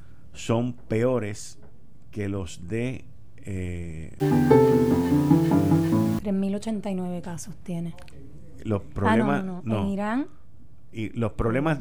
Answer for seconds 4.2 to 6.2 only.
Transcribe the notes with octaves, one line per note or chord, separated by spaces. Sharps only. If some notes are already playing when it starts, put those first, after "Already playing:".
Already playing: D3 G4
E2
C3 A4
E2
F2
D3
E3
G2
E3
A2